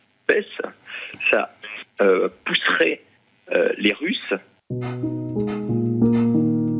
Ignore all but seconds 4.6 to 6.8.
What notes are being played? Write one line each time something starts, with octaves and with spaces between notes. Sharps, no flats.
B2
D#4
G#3
A#2
A#3
D#3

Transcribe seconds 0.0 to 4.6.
baissent, ça pousserait les Russes